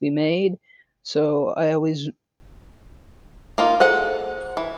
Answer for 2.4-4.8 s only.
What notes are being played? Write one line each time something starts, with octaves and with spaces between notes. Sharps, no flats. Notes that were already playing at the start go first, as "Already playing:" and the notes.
A#3 D#4 F4
G#4 A4 C5 F#5
E3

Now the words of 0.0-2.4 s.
be made. So I always